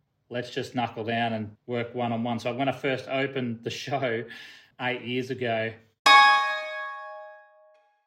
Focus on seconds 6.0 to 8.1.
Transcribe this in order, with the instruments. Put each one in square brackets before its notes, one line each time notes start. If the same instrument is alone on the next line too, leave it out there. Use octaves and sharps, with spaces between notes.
[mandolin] D#5 G#5 C#6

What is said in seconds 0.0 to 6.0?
let's just knuckle down and work one on one. So when I first opened the show eight years ago,